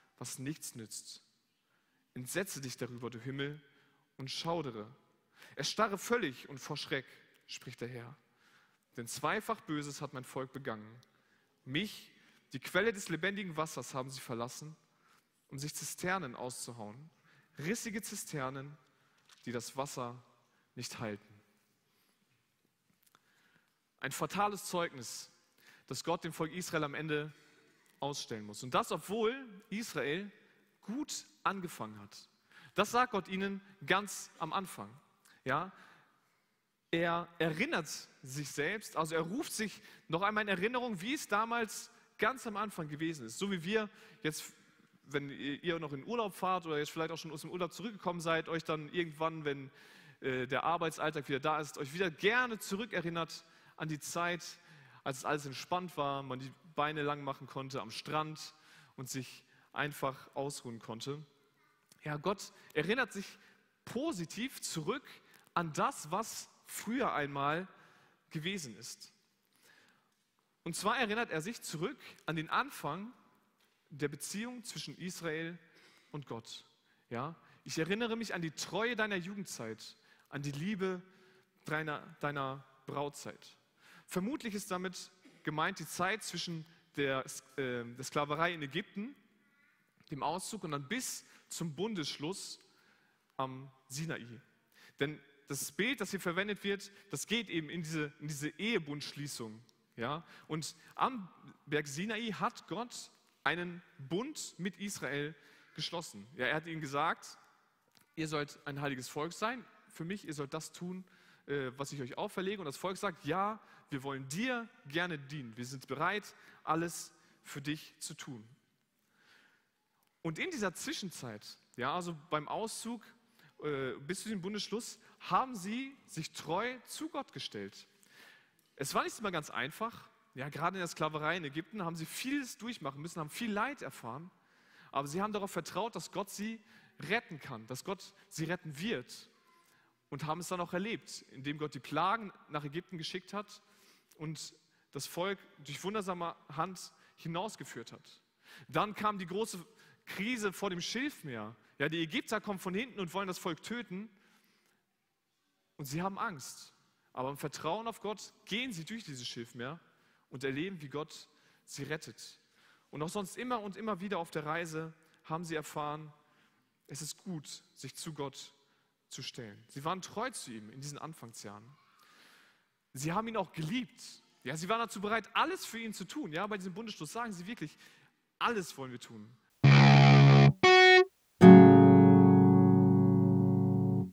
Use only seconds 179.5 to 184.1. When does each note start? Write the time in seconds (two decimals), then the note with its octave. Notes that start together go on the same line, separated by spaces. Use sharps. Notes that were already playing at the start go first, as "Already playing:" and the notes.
179.64 C#2
180.64 F#4
181.41 A2 C#3 F#3 G#3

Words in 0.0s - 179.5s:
was nichts nützt. Entsetze dich darüber, du Himmel, und schaudere. Erstarre völlig und vor Schreck, spricht der Herr. Denn zweifach Böses hat mein Volk begangen. Mich, die Quelle des lebendigen Wassers, haben sie verlassen, um sich Zisternen auszuhauen. Rissige Zisternen, die das Wasser nicht halten. Ein fatales Zeugnis, das Gott dem Volk Israel am Ende ausstellen muss. Und das, obwohl Israel gut angefangen hat. Das sagt Gott ihnen ganz am Anfang. Ja, er erinnert sich selbst, also er ruft sich noch einmal in Erinnerung, wie es damals ganz am Anfang gewesen ist. So wie wir jetzt, wenn ihr noch in Urlaub fahrt oder jetzt vielleicht auch schon aus dem Urlaub zurückgekommen seid, euch dann irgendwann, wenn äh, der Arbeitsalltag wieder da ist, euch wieder gerne zurückerinnert an die Zeit, als es alles entspannt war, man die Beine lang machen konnte am Strand und sich einfach ausruhen konnte. Ja, Gott erinnert sich positiv zurück an das, was früher einmal gewesen ist. Und zwar erinnert er sich zurück an den Anfang der Beziehung zwischen Israel und Gott. Ja, ich erinnere mich an die Treue deiner Jugendzeit, an die Liebe deiner, deiner Brautzeit. Vermutlich ist damit gemeint die Zeit zwischen der, äh, der Sklaverei in Ägypten, dem Auszug und dann bis zum Bundesschluss am Sinai. Denn das Bild, das hier verwendet wird, das geht eben in diese, in diese Ehebundschließung. Ja? Und am Berg Sinai hat Gott einen Bund mit Israel geschlossen. Ja, er hat ihnen gesagt, ihr sollt ein heiliges Volk sein für mich, ihr sollt das tun, äh, was ich euch auferlege. Und das Volk sagt, ja, wir wollen dir gerne dienen. Wir sind bereit, alles für dich zu tun. Und in dieser Zwischenzeit, ja, also beim Auszug äh, bis zu dem Bundesschluss, haben sie sich treu zu Gott gestellt. Es war nicht immer ganz einfach. Ja, gerade in der Sklaverei in Ägypten haben sie vieles durchmachen müssen, haben viel Leid erfahren. Aber sie haben darauf vertraut, dass Gott sie retten kann, dass Gott sie retten wird. Und haben es dann auch erlebt, indem Gott die Plagen nach Ägypten geschickt hat und das Volk durch wundersame Hand hinausgeführt hat. Dann kam die große Krise vor dem Schilfmeer. Ja, die Ägypter kommen von hinten und wollen das Volk töten. Und sie haben Angst. Aber im Vertrauen auf Gott gehen sie durch dieses Schilfmeer und erleben, wie Gott sie rettet. Und auch sonst immer und immer wieder auf der Reise haben sie erfahren, es ist gut, sich zu Gott zu stellen. Sie waren treu zu ihm in diesen Anfangsjahren. Sie haben ihn auch geliebt. Ja, sie waren dazu bereit, alles für ihn zu tun. Ja, bei diesem Bundesschluss sagen sie wirklich, alles wollen wir tun.